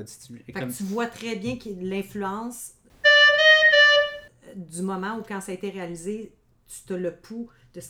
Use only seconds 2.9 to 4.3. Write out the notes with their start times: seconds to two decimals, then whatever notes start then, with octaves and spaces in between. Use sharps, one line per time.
3.04 D5
3.37 D#5
3.72 D5